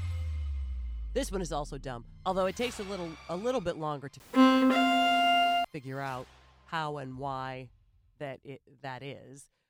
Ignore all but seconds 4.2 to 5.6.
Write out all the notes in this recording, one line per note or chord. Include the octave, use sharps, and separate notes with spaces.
C4
F5